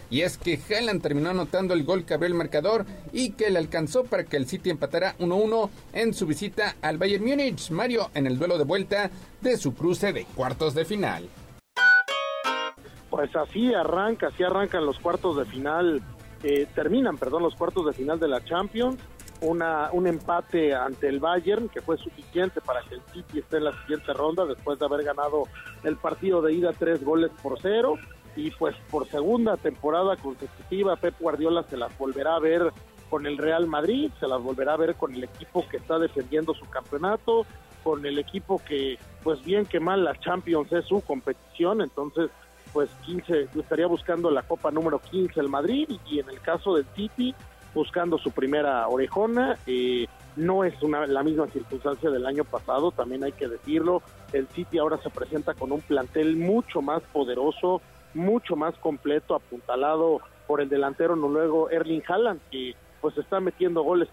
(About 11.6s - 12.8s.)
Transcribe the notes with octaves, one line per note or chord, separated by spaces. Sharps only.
B4 G5 F#6
C#5 D#5
C4 D#4 A4 A#4